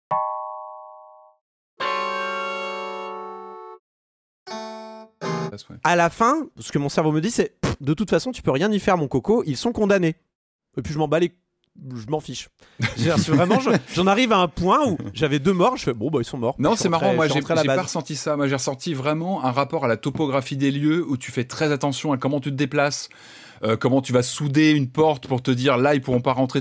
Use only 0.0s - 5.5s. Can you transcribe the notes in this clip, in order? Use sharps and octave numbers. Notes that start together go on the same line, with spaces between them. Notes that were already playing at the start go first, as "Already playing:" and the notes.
D#5 G5 A5 B5 C#6
G3 F#4 A4 C#5 C6
A3 F#4
A1 D#2 A2 C#3 E3 C6